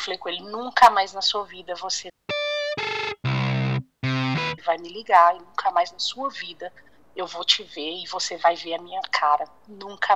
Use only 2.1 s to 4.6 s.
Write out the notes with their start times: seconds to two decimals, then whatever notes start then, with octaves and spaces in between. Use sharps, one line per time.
2.30 D5
2.78 G#4 A4
3.25 C2
4.04 C3
4.35 D#2 B4